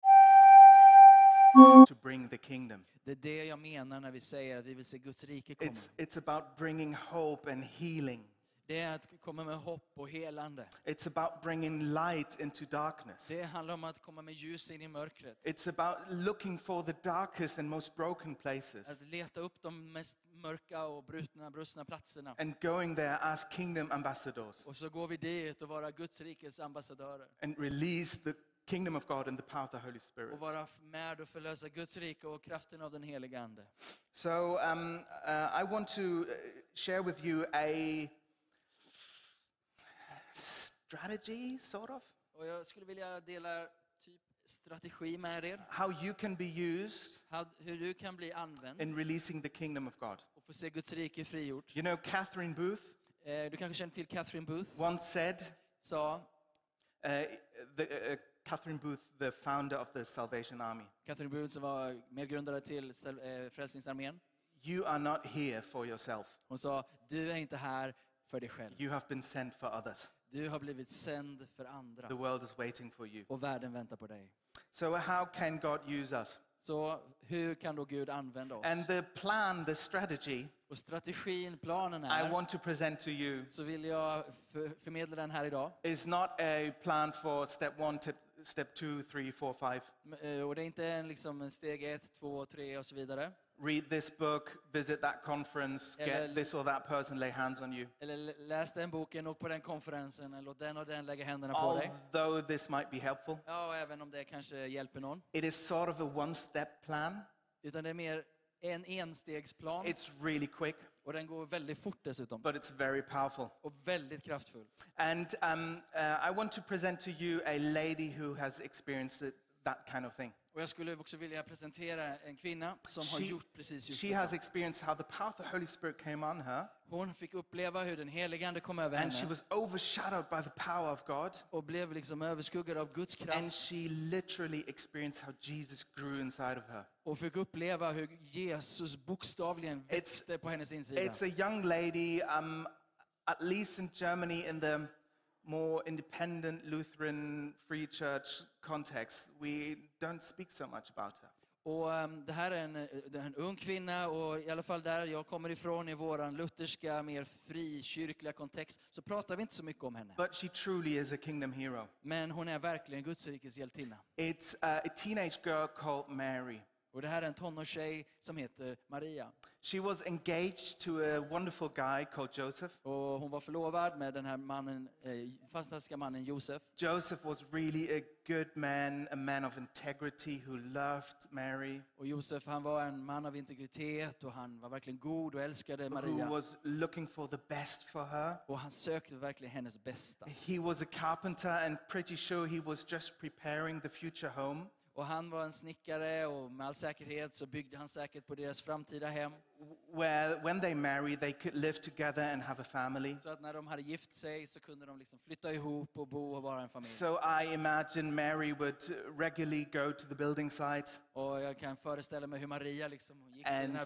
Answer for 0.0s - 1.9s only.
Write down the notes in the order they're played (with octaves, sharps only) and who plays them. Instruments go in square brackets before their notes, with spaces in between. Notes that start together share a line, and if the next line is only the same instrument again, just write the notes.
[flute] G5
[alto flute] C4 [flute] C#6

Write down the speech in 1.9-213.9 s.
to bring the kingdom. Det är det jag menar när vi säger att vi vill se Guds rike komma. It's, it's about bringing hope and healing. Det är att komma med hopp och helande. It's about bringing light into darkness. Det handlar om att komma med ljus in i mörkret. It's about looking for the darkest and most broken places Att leta upp de mest mörka och brutna, brustna platserna. and going there as kingdom ambassadors Och så går vi dit och vara Guds rikes ambassadörer. and release the kingdom of God and the power of the Holy Spirit. Och vara med och förlösa Guds rike och kraften av den helige Ande. So um, uh, I want to uh, share with you a strategy, sort of, Och jag skulle vilja dela typ strategi med er. how you can be used How- Hur du kan bli använd in releasing the kingdom of God. och få se Guds rike frigjort. You know, Catherine Booth Eh, Du kanske känner till Catherine Booth? once said, Sa, uh, the, uh, Catherine Booth, the founder of the Salvation Army, Catherine Booth som var medgrundare till eh, Frälsningsarmén. you are not here for yourself. Hon sa, du är inte här för dig själv. You have been sent for others. Du har blivit sänd för andra The world is waiting for you. och världen väntar på dig. So, how can God use us? Så hur kan då Gud använda oss? And the plan, the strategy, Och strategin, planen I är, want to present to you så vill jag för, förmedla den här idag. is not a plan for step one, step two, three, four, five. Eh, Och det är inte en, liksom en steg ett, två, tre och så vidare. Read this book, visit that conference, Eller- get this or that person lay hands on you. Eller lä- läs den boken, åk på den konferensen, eller låt den och den lägga händerna på dig. Although this might be helpful, Ja, och även om det kanske hjälper någon. it is sort of a one step plan. Utan det är mer en enstegsplan. It's really quick, Och den går väldigt fort dessutom. but it's very powerful. Och väldigt kraftfull. And um, uh, I want to present to you a lady who has experienced that kind of thing. Och jag skulle också vilja presentera en kvinna som har She, gjort precis just she det. has experienced how the power of the Holy Spirit came on her, Hon fick uppleva hur den helige Ande kom över and she henne was overshadowed by the power of God. och blev liksom överskuggad av Guds And kraft she literally experienced how Jesus grew inside of her. och fick uppleva hur Jesus bokstavligen växte på hennes insida. It's a young lady, um, at least in Germany, in the more independent Lutheran free church context, we don't speak so much about her. Och ehm, det här är en, är en ung kvinna och i alla fall där jag kommer ifrån i våran lutherska, mer frikyrkliga kontext så pratar vi inte så mycket om henne. But she truly is a kingdom hero. Men hon är verkligen Guds rikes hjältinna. It's uh, a teenage girl called Mary. Och det här är en tonårstjej som heter Maria. She was engaged to a wonderful guy called Joseph. Och hon var förlovad med den här mannen, eh, fantastiska mannen Josef. Joseph was really a good man, a man of integrity who loved Mary, Och Josef han var en man av integritet och han var verkligen god och älskade who Maria. was looking for the best for her. Och han sökte verkligen hennes bästa. He was a carpenter and pretty sure he was just preparing the future home. Och han var en snickare och med all säkerhet så byggde han säkert på deras framtida hem where when they marry, they could live together and have a family. Så att när de hade gift sig så kunde de liksom flytta ihop och bo och vara en familj. So I imagine Mary would regularly go to the building site Och jag kan föreställa mig hur Maria liksom hon gick till den här